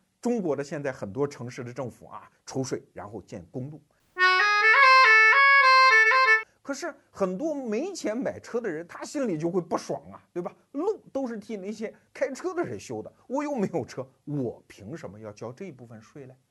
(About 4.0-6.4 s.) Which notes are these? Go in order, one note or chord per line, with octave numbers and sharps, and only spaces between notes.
F#4
G#4
A4
C#5
C5
A4
C#5
C5
A4
A4
C5
A4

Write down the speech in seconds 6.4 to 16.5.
可是很多没钱买车的人，他心里就会不爽啊，对吧？路都是替那些开车的人修的，我又没有车，我凭什么要交这一部分税嘞？